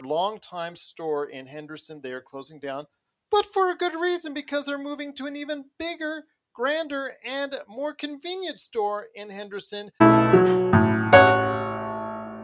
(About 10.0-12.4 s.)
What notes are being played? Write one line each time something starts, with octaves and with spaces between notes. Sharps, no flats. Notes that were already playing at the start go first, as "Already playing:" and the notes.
Already playing: B1 A3 E4
F#3
A2
A1 C#5 F#5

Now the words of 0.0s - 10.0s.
longtime store in Henderson, they are closing down. But for a good reason, because they're moving to an even bigger, grander, and more convenient store in Henderson.